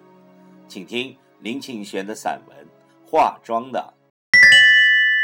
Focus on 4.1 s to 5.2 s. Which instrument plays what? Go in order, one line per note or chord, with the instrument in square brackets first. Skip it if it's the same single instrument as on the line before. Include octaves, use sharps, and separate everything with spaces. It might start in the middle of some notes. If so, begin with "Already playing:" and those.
[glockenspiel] B6
A6
F#7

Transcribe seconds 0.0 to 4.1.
请听林清玄的散文《化妆的